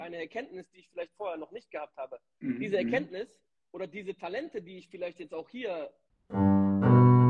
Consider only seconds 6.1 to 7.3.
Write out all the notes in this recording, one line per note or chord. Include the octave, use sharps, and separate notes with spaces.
G2
B2